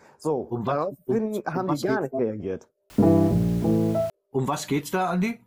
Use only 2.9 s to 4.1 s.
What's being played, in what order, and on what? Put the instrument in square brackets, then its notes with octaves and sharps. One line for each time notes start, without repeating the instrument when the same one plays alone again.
[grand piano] G2 E3
A#1
A2 E3
E5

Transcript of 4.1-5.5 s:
Um was geht's da, Andi?